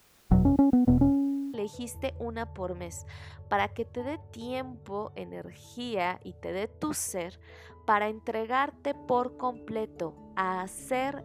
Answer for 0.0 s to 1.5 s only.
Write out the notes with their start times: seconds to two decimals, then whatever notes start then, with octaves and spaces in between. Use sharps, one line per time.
0.31 F#1 E2 B2 F#3
0.45 C#4
0.59 C#4
0.73 B3
0.87 E1 E2 B2 B3
1.01 C#4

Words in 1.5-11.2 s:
elegiste una por mes, para que te dé tiempo, energía y te dé tu ser para entregarte por completo a hacer